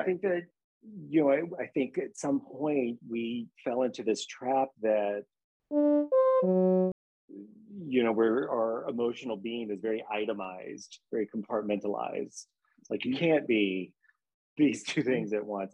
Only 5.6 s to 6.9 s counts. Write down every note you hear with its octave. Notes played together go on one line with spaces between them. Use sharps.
D4
C5
F#3